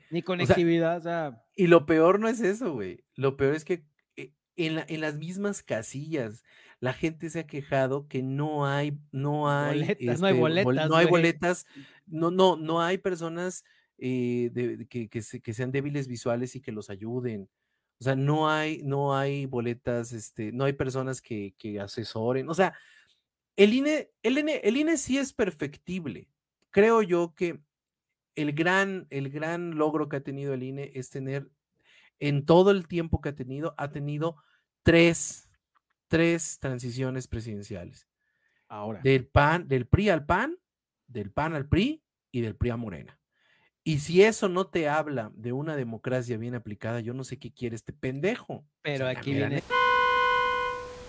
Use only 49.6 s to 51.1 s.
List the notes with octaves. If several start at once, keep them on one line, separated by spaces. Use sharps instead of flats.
B4 C6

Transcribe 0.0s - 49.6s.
ni conectividad, o sea, y lo peor no es eso, güey. Lo peor es que eh, en, la- en las mismas casillas la gente se ha quejado que no hay, no hay, Boletas, no hay este, bol- boletas, no hay boletas, no, no, no hay personas eh, de- que, que se- que sean débiles visuales y que los ayuden. O sea, no hay, no hay boletas, este, no hay personas que, que asesoren. O sea, el INE, el INE, el INE sí es perfectible. Creo yo que el gran, el gran logro que ha tenido el INE es tener, en todo el tiempo que ha tenido, ha tenido tres, tres transiciones presidenciales. ahora. Del PAN, del PRI al PAN, del PAN al PRI y del PRI a Morena. Y si eso no te habla de una democracia bien aplicada, yo no sé qué quiere este pendejo. Pero O sea, aquí viene